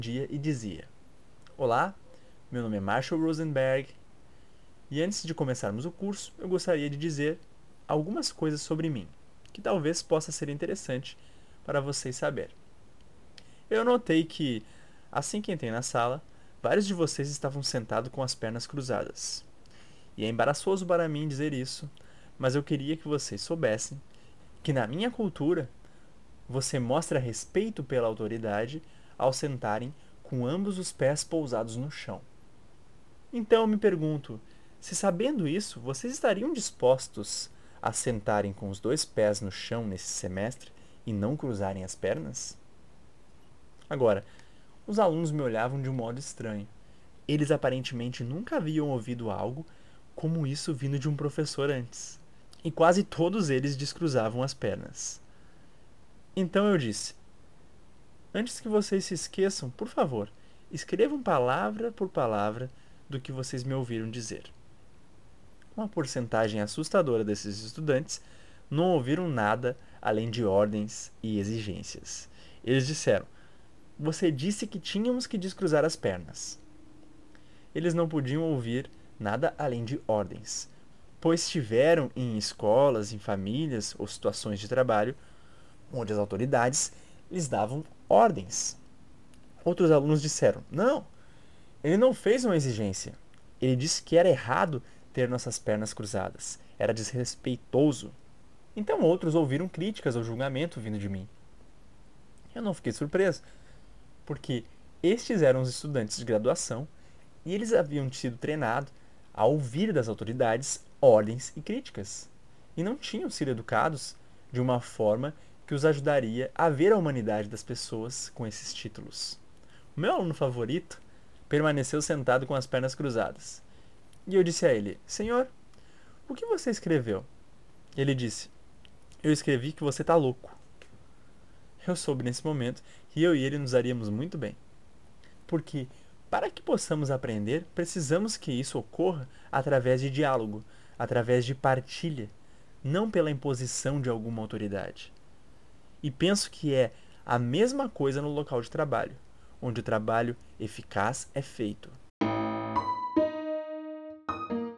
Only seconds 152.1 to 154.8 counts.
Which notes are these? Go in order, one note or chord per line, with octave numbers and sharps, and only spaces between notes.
A1
B5
D#4
D#6
A#3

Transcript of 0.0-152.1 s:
dia e dizia: Olá, meu nome é Marshall Rosenberg e antes de começarmos o curso, eu gostaria de dizer algumas coisas sobre mim, que talvez possa ser interessante para vocês saber. Eu notei que Assim que entrei na sala, vários de vocês estavam sentados com as pernas cruzadas. E é embaraçoso para mim dizer isso, mas eu queria que vocês soubessem que na minha cultura você mostra respeito pela autoridade ao sentarem com ambos os pés pousados no chão. Então eu me pergunto, se sabendo isso, vocês estariam dispostos a sentarem com os dois pés no chão nesse semestre e não cruzarem as pernas? Agora, os alunos me olhavam de um modo estranho. Eles aparentemente nunca haviam ouvido algo como isso vindo de um professor antes. E quase todos eles descruzavam as pernas. Então eu disse: Antes que vocês se esqueçam, por favor, escrevam palavra por palavra do que vocês me ouviram dizer. Uma porcentagem assustadora desses estudantes não ouviram nada além de ordens e exigências. Eles disseram: você disse que tínhamos que descruzar as pernas. Eles não podiam ouvir nada além de ordens, pois estiveram em escolas, em famílias ou situações de trabalho onde as autoridades lhes davam ordens. Outros alunos disseram: Não, ele não fez uma exigência. Ele disse que era errado ter nossas pernas cruzadas. Era desrespeitoso. Então outros ouviram críticas ou julgamento vindo de mim. Eu não fiquei surpreso, porque estes eram os estudantes de graduação e eles haviam sido treinados a ouvir das autoridades ordens e críticas. e não tinham sido educados de uma forma que os ajudaria a ver a humanidade das pessoas com esses títulos. O meu aluno favorito permaneceu sentado com as pernas cruzadas. E eu disse a ele: Senhor, o que você escreveu? Ele disse: Eu escrevi que você está louco. Eu soube nesse momento que eu e ele nos daríamos muito bem. Porque, para que possamos aprender, precisamos que isso ocorra através de diálogo, através de partilha, não pela imposição de alguma autoridade. E penso que é a mesma coisa no local de trabalho, onde o trabalho eficaz é feito,